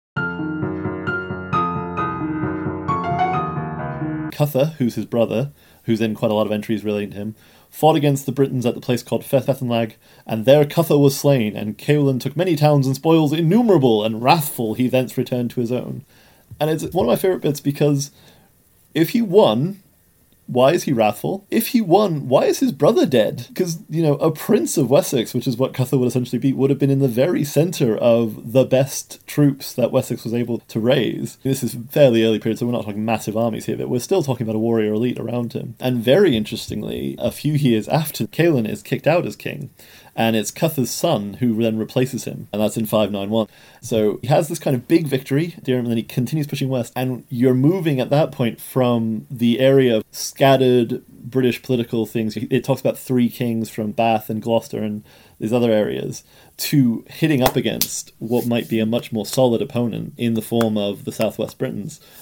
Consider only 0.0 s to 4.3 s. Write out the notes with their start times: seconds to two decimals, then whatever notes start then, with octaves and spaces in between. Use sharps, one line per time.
0.16 F2 F6
0.39 D#3
0.62 F#2
0.84 F#2
1.07 F#2 F6
1.30 F#2
1.52 F2 D#6
1.75 F2
1.97 C2 D#6
2.20 D#3
2.42 F#2
2.65 F#2
2.88 F2 C#6
3.04 F5
3.11 F2
3.19 F#5
3.33 D#2 D#6
3.56 D#2
3.79 C#2
4.01 D#3